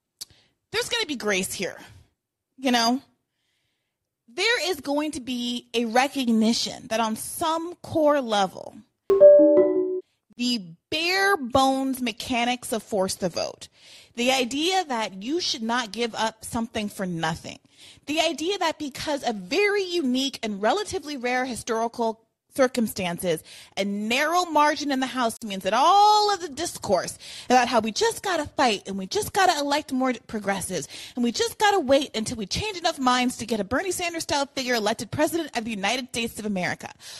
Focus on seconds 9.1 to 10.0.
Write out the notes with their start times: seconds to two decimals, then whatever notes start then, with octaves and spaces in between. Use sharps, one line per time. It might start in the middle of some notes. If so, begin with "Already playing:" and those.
Already playing: G4
9.21 D5
9.39 D#4
9.57 F#4
9.76 F#4